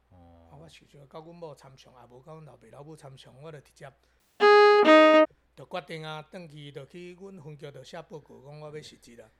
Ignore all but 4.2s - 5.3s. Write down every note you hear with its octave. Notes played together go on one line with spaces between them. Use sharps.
G#4
D#4